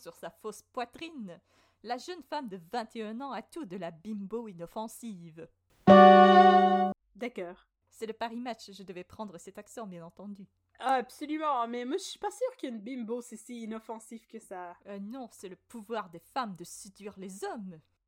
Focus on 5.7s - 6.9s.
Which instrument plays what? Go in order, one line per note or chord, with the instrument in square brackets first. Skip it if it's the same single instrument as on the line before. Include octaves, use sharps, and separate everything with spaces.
[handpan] G3 D5 [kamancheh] F#4 F#5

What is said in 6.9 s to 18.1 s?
D'accord. C'est le Paris Match, je devais prendre cet accent, bien entendu. Ah, absolument, mais moi je suis pas sûre qu'une bimbo c'est si inoffensif que ça. Euh, non, c'est le pouvoir des femmes de séduire les hommes.